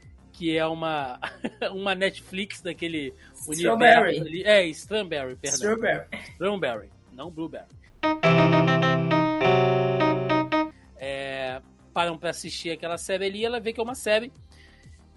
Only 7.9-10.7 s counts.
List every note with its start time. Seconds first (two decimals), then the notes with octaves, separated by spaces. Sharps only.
8.03 D#4
8.23 C3 E3 E4
8.38 D#4
8.53 D#4
8.68 C4
8.82 C4
9.11 D#4
9.41 C3 F#3
10.00 D#4
10.30 D#4
10.52 D#4